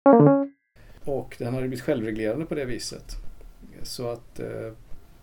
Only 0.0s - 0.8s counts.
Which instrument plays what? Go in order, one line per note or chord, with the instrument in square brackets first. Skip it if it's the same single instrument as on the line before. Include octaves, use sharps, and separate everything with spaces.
[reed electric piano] C#4
A#3
D3
C#4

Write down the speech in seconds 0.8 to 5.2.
Och den hade blivit självreglerande på det viset. Så att, eh,